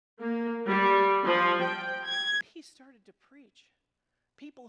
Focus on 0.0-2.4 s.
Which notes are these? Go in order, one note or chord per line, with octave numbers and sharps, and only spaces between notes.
A#3
G3
F3
G5
G#6